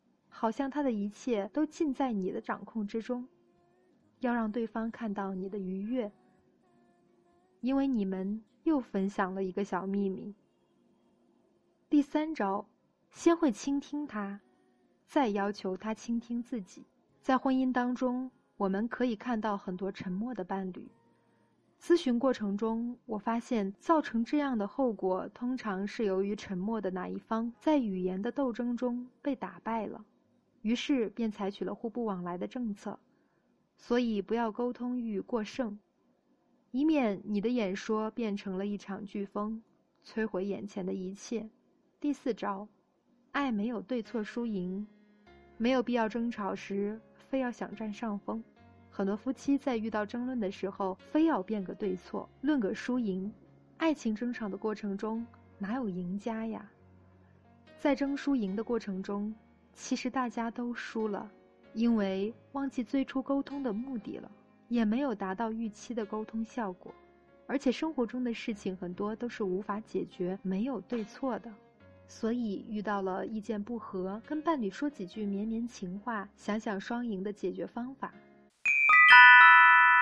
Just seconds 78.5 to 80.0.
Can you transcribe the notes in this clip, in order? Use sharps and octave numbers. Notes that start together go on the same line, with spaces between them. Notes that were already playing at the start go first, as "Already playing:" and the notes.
D7 D#7
D#6 B6
B5 F#6 A6 E7 G7
E6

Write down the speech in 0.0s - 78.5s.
好像他的一切都尽在你的掌控之中。要让对方看到你的愉悦，因为你们又分享了一个小秘密。第三招，先会倾听他，再要求他倾听自己。在婚姻当中，我们可以看到很多沉默的伴侣。咨询过程中，我发现造成这样的后果，通常是由于沉默的那一方在语言的斗争中被打败了，于是便采取了互不往来的政策。所以，不要沟通欲过剩，以免你的演说变成了一场飓风，摧毁眼前的一切。第四招，爱没有对错输赢，没有必要争吵时。非要想占上风，很多夫妻在遇到争论的时候，非要辩个对错，论个输赢。爱情争吵的过程中，哪有赢家呀？在争输赢的过程中，其实大家都输了，因为忘记最初沟通的目的了，也没有达到预期的沟通效果，而且生活中的事情很多都是无法解决、没有对错的，所以遇到了意见不合，跟伴侣说几句绵绵情话，想想双赢的解决方法，